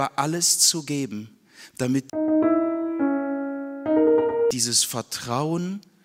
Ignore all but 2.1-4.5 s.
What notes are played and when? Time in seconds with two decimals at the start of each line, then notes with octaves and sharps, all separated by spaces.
2.13 D#4
2.28 D#4
2.42 E4
2.99 C#4
3.86 D#4
3.96 A#4
4.07 A#4
4.18 A#4
4.29 A#4